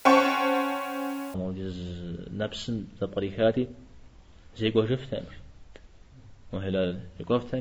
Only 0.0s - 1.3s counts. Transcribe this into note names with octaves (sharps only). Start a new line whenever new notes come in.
C#4 C5 F#5 G5 A5 C#6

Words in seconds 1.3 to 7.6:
مو ديز نفس تبريكاتي. زي قوشفتها وهلال يقوفتها